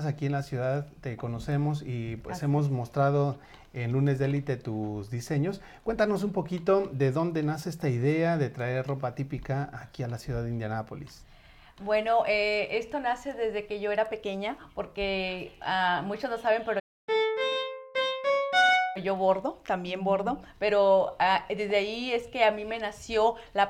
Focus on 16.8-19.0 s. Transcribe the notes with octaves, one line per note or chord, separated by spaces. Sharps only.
A4
C5
C5
C#5
F#5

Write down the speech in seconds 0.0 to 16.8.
aquí en la ciudad te conocemos y pues Así hemos mostrado en Lunes de Élite tus diseños, cuéntanos un poquito de dónde nace esta idea de traer ropa típica aquí a la ciudad de Indianápolis. Bueno, eh, esto nace desde que yo era pequeña, porque ah, muchos no saben, pero